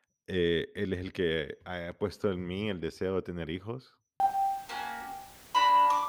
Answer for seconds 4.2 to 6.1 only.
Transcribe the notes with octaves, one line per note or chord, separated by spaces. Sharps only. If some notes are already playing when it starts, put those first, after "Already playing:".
Already playing: G5
A#3 C#4 F#4
A#3 D4 F#4 B5
D6